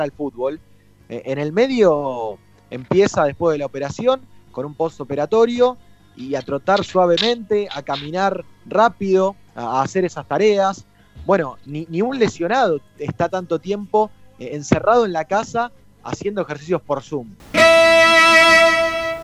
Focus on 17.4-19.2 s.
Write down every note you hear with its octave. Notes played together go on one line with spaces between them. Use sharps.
E4 E5